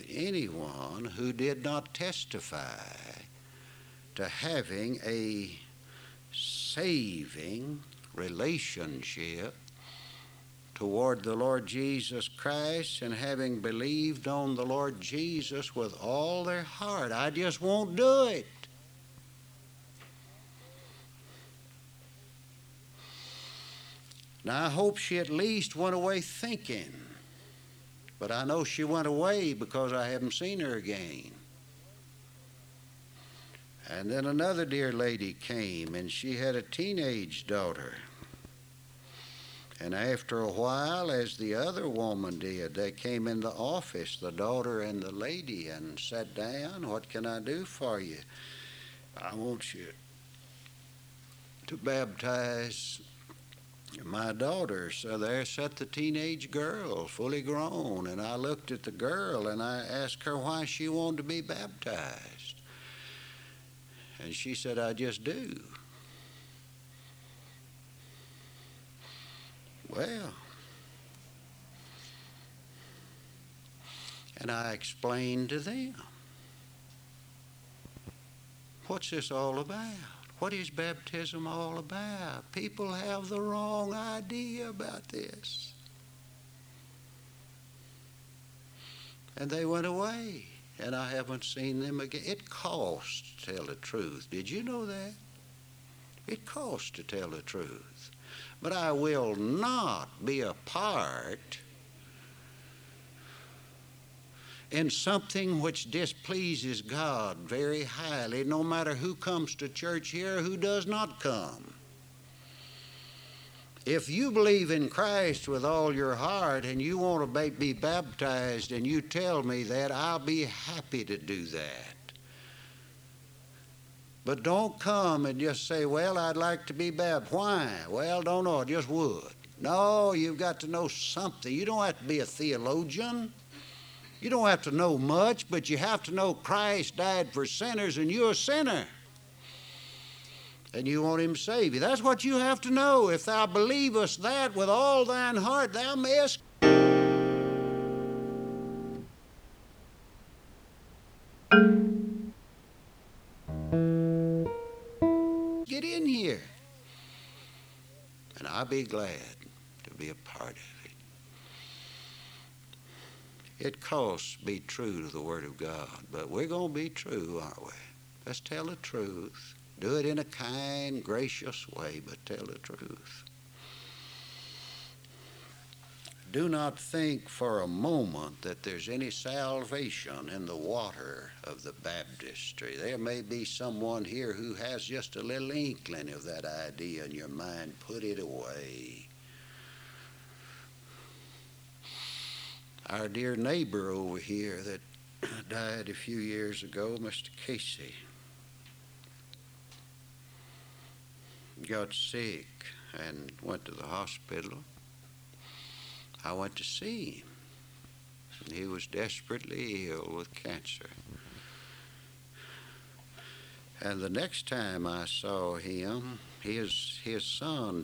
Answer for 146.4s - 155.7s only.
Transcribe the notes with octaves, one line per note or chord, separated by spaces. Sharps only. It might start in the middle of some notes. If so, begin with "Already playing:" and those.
A#1 C3 A#3 D#4 G5 A5
G3 A3 G#4 A4
D#2
E3
A#4
E4